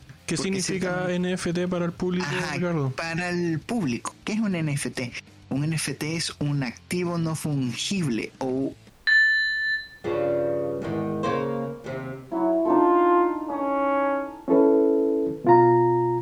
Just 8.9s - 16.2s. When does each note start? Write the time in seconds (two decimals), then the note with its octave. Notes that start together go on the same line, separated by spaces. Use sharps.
9.07 A6
10.04 G2 C#3 F3
10.82 E2 G#2 D#3
11.23 C#3 A#3 C5
11.84 D#2 C3
12.32 F#3 E4
12.65 D4 D#4 F4 A4
13.49 C#4 D#6
14.48 C#4 E4 A4 B4
15.44 B2 F4 A#5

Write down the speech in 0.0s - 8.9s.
¿Qué significa NFT para el público, Para el público, ¿qué es un NFT? Un NFT es un activo no fungible o